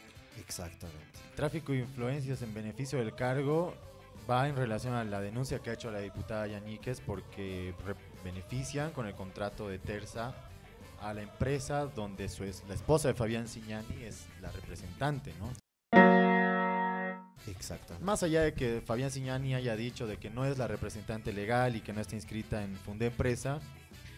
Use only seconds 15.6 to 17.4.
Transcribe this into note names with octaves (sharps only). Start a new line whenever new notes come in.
F#3 A#3